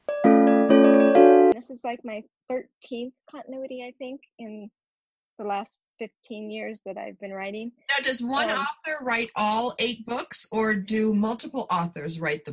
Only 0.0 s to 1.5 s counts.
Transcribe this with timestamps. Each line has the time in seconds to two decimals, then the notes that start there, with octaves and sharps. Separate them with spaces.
0.09 D5
0.24 A3 C#4 F4 A4 F5
0.47 D5
0.69 A3 C#4 F4 A4 C#5
0.84 D5
0.94 C#5
1.00 D5
1.15 D4 F#4 A4 F5